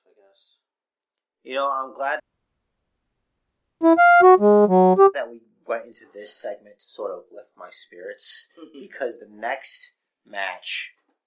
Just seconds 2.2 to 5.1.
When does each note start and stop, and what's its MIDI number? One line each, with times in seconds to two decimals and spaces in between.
3.83 3.93 64
3.98 4.21 77
4.22 4.34 66
4.40 4.65 56
4.68 4.93 54
4.98 5.06 67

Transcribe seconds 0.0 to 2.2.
I guess. you know, I'm glad